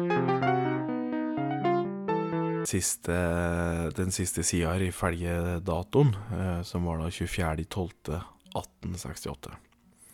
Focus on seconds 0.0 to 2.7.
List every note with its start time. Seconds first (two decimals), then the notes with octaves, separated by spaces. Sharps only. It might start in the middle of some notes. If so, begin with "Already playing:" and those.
Already playing: F3
0.10 G#4 G#5
0.16 C3
0.28 G4 G5
0.41 C3 F5
0.46 F#4 F#5
0.65 D#4
0.88 B3
1.12 D#4
1.37 C#3 F5
1.51 F#5
1.61 G3 F4 F5
1.85 G3
2.08 E3 A4 A5
2.32 E3